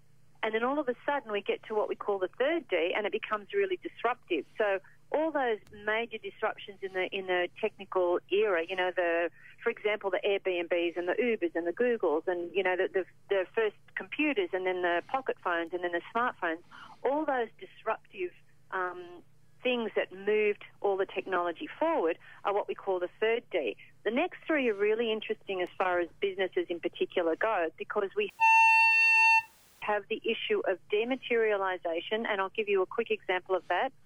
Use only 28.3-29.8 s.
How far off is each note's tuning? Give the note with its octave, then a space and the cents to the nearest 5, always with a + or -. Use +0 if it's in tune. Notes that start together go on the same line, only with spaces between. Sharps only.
A5 +40